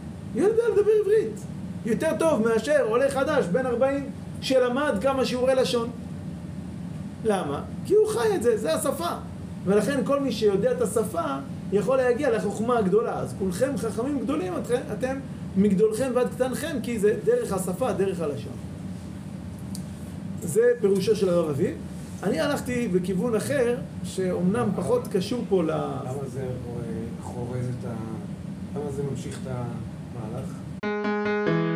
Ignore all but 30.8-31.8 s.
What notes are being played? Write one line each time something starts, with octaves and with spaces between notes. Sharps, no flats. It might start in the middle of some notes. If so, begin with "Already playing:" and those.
G#3
G#3
G#3
E3